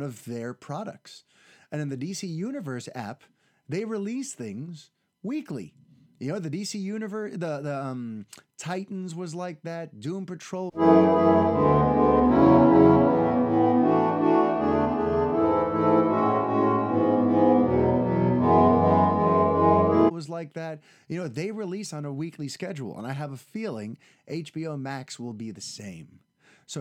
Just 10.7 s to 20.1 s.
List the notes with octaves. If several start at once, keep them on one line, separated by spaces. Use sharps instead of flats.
F#2 E3 A3 E4 G#4
F#2 E3 A3 E4 G#4
D2 D3 G#3 B3
D2 D3 G#3 B3
E2 C#3 F#3 C#4 E4
E2 C#3 F#3 C#4 E4
A2 E3 B3
A2 E3 B3
E3 A3 D4 F#4
E3 A3 D4 F#4
E2 D3 A3 D4 G#4
E2 D3 A3 D4 G#4
G#2 E3 A3 E4 A4
G#2 E3 A3 E4 A4
A2 G#3 C#4 F#4
A2 G#3 C#4 F#4
G#2 E3 B3
G#2 E3 B3
E2 B2 F#3
E2 B2 F#3
F#2 E3 G#3 B3
F#2 E3 G#3 B3
F#2 E3 G#3
F#2 E3 G#3
B2 A3 E4 G#4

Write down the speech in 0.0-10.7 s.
of their products. And in the DC Universe app, they release things weekly. You know, the DC universe, the the um, Titans was like that. Doom Patrol